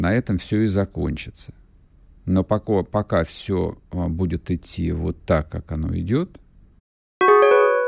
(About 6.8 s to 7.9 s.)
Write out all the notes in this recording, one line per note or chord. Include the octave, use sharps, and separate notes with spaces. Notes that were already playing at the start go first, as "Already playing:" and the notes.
F#4
G#4
C#5
B4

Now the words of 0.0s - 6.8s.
На этом все и закончится. Но пока, пока все будет идти вот так, как оно идет,